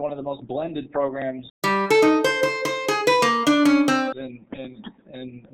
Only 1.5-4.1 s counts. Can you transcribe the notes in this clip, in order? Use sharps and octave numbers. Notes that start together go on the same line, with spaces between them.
G3
A4
D#4
C5
C5
C5
G#4
B4
A#3
D4
C#4
C4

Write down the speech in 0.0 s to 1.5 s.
one of the most blended programs